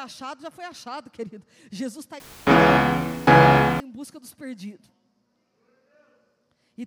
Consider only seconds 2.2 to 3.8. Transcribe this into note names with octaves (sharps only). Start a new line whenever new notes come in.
C#2 C#3 E3 B3
C#2 C#3 E3 B3 G#5